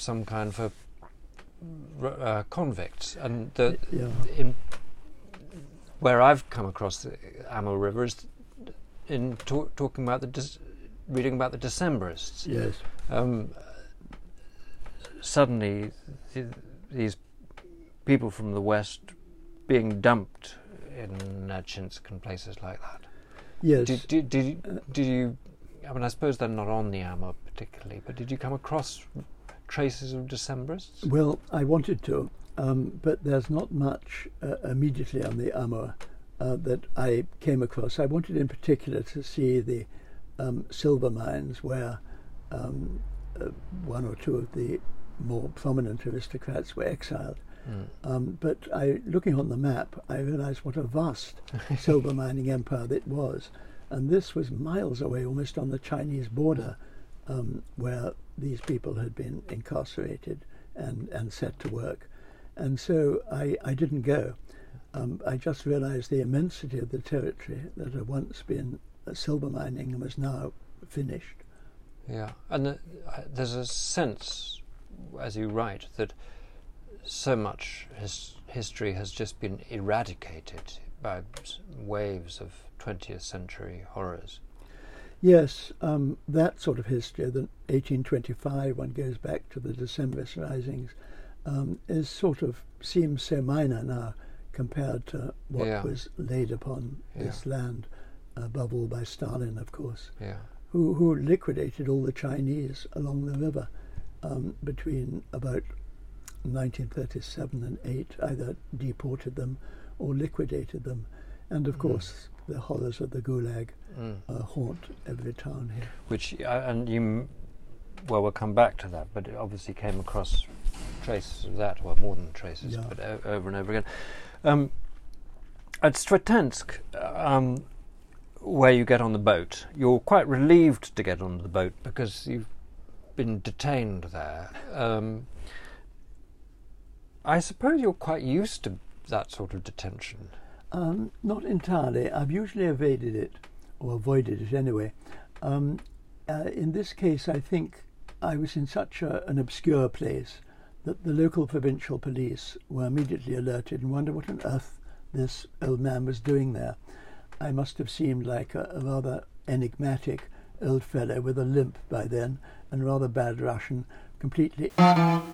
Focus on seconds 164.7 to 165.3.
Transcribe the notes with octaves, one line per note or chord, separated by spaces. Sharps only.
F3
E3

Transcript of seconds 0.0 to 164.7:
some kind for uh, convicts. And the, Yeah. in where I've come across the Amur River is in talk, talking about the Dec- reading about the Decembrists Yes. um, suddenly th- these people from the west being dumped in Nerchinsk and places like that. Yes. Did, did, did, you, did you? I mean, I suppose they're not on the Amur particularly, but did you come across traces of Decembrists? Well, I wanted to, um, but there's not much uh, immediately on the Amur uh, that I came across. I wanted in particular to see the um, silver mines where um, uh, one or two of the more prominent aristocrats were exiled. Mm. Um, but I, looking on the map, I realised what a vast silver mining empire it was, and this was miles away, almost on the Chinese border, um, where these people had been incarcerated and, and set to work. And so I, I didn't go. Um, I just realised the immensity of the territory that had once been silver mining and was now finished. Yeah, and the, uh, there's a sense, as you write, that so much his, history has just been eradicated by waves of 20th century horrors. Yes, um, that sort of history, the 1825, one goes back to the Decembrist risings, um, is sort of seems so minor now compared to what Yeah. was laid upon this land, above all by Stalin, of course, Yeah, who, who liquidated all the Chinese along the river um, between about 1937 and 8, either deported them or liquidated them. And of course, the horrors of the Gulag mm. uh, haunt every town here. which uh, and you, m- well, we'll come back to that, but it obviously came across traces of that, well, more than traces, Yeah. but o- over and over again. Um, at Sretensk, um, where you get on the boat, you're quite relieved to get on the boat because you've been detained there. Um, I suppose you're quite used to that sort of detention. Um, not entirely. I've usually evaded it, or avoided it anyway. Um, uh, in this case, I think I was in such a, an obscure place that the local provincial police were immediately alerted and wondered what on earth this old man was doing there. I must have seemed like a, a rather enigmatic old fellow with a limp by then and rather bad Russian, completely